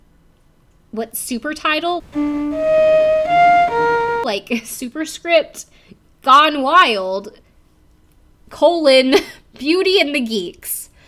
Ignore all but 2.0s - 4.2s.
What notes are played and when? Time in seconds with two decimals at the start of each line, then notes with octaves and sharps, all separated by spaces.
2.14 D4
2.56 D#5
3.29 F5
3.72 A#4